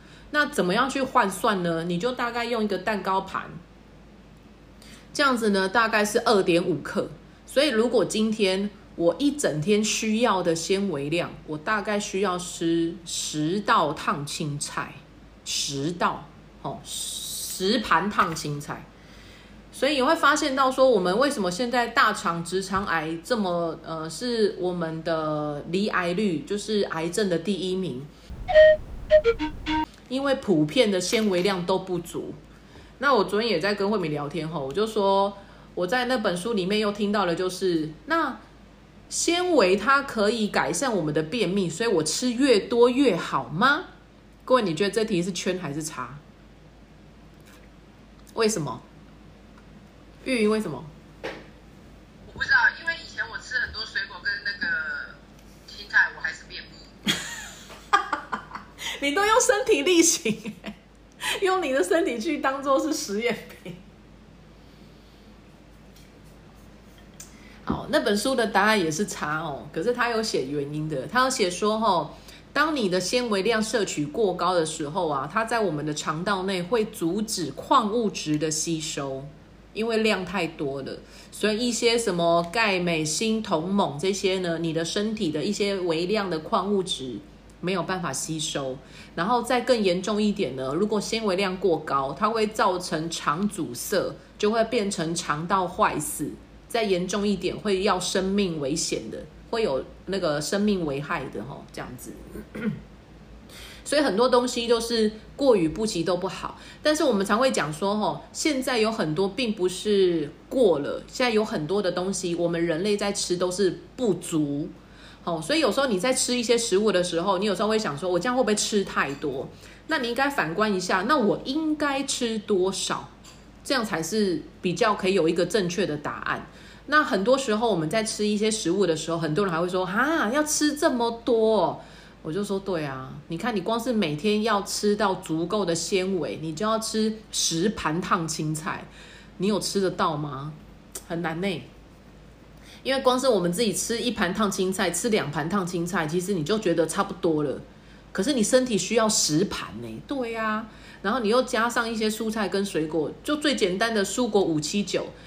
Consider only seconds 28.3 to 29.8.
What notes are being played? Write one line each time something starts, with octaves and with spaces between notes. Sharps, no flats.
F#5
D#5
D#5
A#4
D#4
D#4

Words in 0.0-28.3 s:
那怎么样去换算呢？你就大概用一个蛋糕盘，这样子呢，大概是二点五克。所以如果今天我一整天需要的纤维量，我大概需要吃十道烫青菜，十道哦，十盘烫青菜。所以你会发现到说，我们为什么现在大肠直肠癌这么呃，是我们的离癌率就是癌症的第一名，